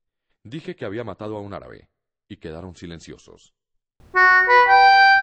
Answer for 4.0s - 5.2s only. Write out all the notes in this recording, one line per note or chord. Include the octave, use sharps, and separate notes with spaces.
F#4
B4
G5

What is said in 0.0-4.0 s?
Dije que había matado a un árabe, y quedaron silenciosos.